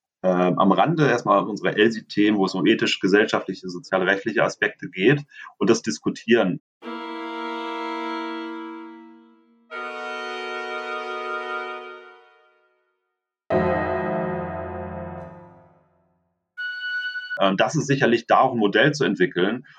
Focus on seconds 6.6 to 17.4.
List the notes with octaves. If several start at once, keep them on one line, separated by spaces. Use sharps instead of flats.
A#3 E4
B3 F#4 A4 A#4 D#5
G#1 F2 F#4 D#5 E5
F#6